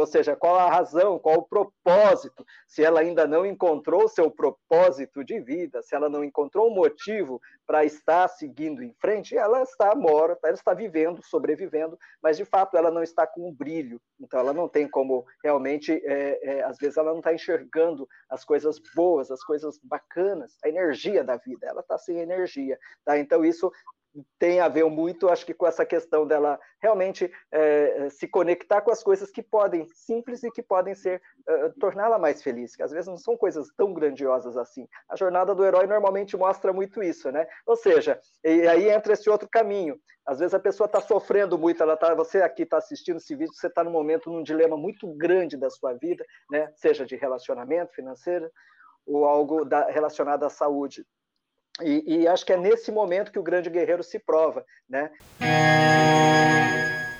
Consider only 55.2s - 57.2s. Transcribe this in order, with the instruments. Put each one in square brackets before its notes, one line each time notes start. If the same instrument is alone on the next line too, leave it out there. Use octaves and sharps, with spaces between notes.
[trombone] D#3 [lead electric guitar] B3 F#4 [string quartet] G#6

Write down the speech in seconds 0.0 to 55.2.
ou seja, qual a razão, qual o propósito. Se ela ainda não encontrou seu propósito de vida, se ela não encontrou um motivo para estar seguindo em frente, ela está morta, ela está vivendo, sobrevivendo, mas de fato ela não está com um brilho. Então ela não tem como realmente, é, é, às vezes ela não está enxergando as coisas boas, as coisas bacanas, a energia da vida. Ela está sem energia. Tá? Então isso tem a ver muito, acho que, com essa questão dela realmente é, se conectar com as coisas que podem, simples e que podem ser, uh, torná-la mais feliz, que às vezes não são coisas tão grandiosas assim. A jornada do herói normalmente mostra muito isso, né? Ou seja, e aí entra esse outro caminho. Às vezes a pessoa está sofrendo muito, ela tá, você aqui está assistindo esse vídeo, você está num momento, num dilema muito grande da sua vida, né? Seja de relacionamento financeiro ou algo da, relacionado à saúde e, e, acho que é nesse momento que o grande guerreiro se prova, né?